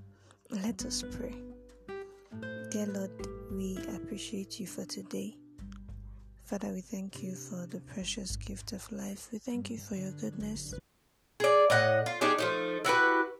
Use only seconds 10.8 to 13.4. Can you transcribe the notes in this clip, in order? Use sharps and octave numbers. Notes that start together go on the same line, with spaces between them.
G#4 D5
A2 D#5 F#5
F4
D4 D#4 G4 G#4
F3 A3 D#4
E4 F#4 G4 B4